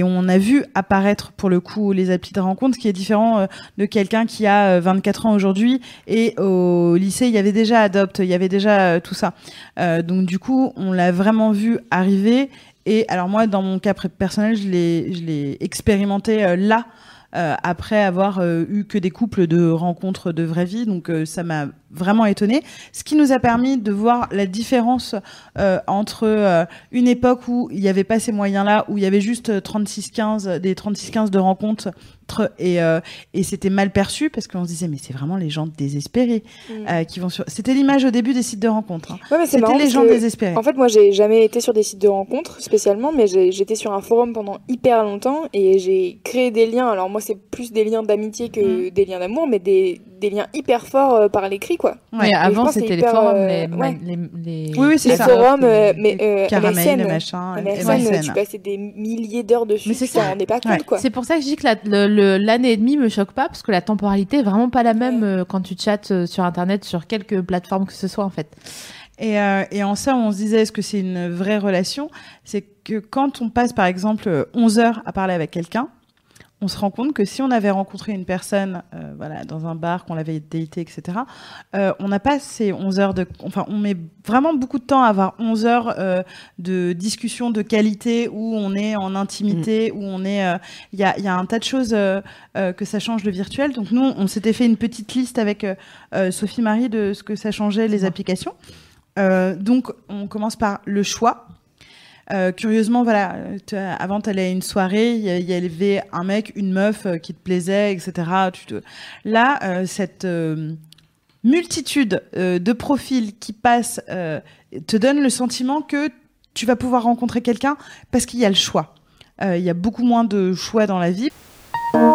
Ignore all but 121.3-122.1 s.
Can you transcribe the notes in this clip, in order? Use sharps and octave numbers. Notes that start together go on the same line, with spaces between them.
A#5
D#3 A#3